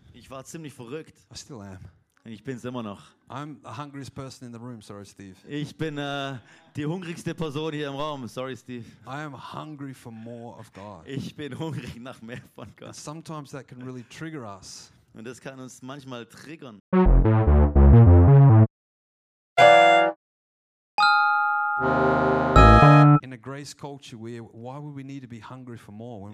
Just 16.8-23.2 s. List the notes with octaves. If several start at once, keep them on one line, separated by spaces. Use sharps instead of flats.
F#3
F1
A2
D2
C#2
A#2
F2
C#3
A2
E3 F#3 D5 F5
G#5 D#6 F6
D#2 C3
A1 A#3 D#5 G#5 E6 D#7
D3